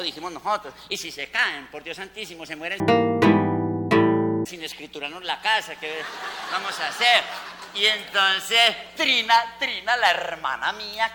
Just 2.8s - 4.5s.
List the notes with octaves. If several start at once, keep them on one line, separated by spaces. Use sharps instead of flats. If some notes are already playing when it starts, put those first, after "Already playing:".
Already playing: G#2 E3 G3
A#3
G#2 E3 G3 B3
A2 E3 G3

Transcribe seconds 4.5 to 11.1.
sin escriturarnos la casa, ¿qué vamos a hacer? Y entonces Trina, Trina, la hermana mía,